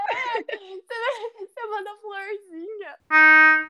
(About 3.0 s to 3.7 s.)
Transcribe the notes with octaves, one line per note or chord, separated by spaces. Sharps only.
D#4